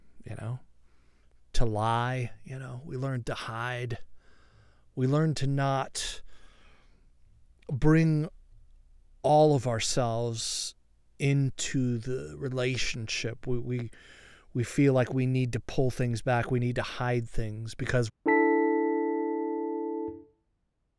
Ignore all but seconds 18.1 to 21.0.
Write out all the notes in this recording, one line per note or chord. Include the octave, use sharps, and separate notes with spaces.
D4 E4 A4 A5 B6